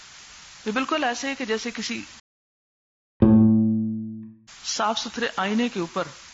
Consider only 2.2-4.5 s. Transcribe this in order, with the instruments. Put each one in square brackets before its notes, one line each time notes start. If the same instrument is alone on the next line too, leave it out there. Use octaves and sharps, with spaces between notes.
[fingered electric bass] A2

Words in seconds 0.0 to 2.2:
یہ بالکل ایسے ہی کہ جیسے کسی